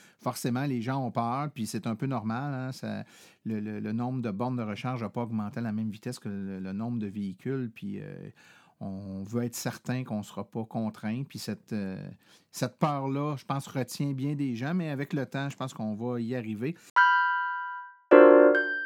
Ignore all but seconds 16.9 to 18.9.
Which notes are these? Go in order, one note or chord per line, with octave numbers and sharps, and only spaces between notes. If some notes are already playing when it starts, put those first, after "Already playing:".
B5 F6 G6
D4 F4 F#4 A#4 C5 D5
G6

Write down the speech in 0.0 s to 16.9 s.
forcément, les gens ont peur, puis c'est un peu normal. Hein, le, nombre de bornes de recharge n'a pas augmenté à la même vitesse que le, nombre de véhicules, puis euh, on veut être certain qu'on ne sera pas contraint. Puis cette, euh, cette peur-là, je pense, retient bien des gens, mais avec le temps, je pense qu'on va y arriver.